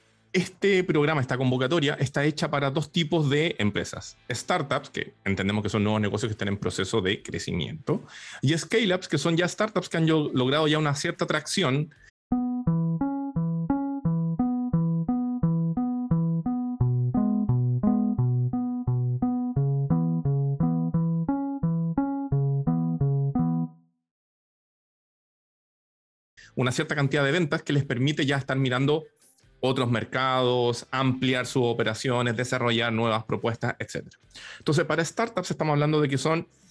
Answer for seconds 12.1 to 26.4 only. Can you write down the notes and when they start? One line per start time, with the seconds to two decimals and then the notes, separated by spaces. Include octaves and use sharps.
12.32 B3
12.67 E3
13.01 C#4
13.36 E3
13.70 C#4
14.05 E3
14.39 B3
14.73 E3
15.09 B3
15.43 E3
15.77 B3
16.11 E3
16.46 B3
16.81 B2
17.14 G#3 B3
17.49 B2
17.83 G#3 B3
18.18 B2
18.53 B3
18.87 B2
19.22 B3
19.56 C#3
19.90 E3 B3
20.25 C#3
20.60 E3 B3
20.94 E3
21.29 C#4
21.63 E3
21.98 C#4
22.32 C#3
22.67 E3 B3
23.01 C#3
23.35 E3 B3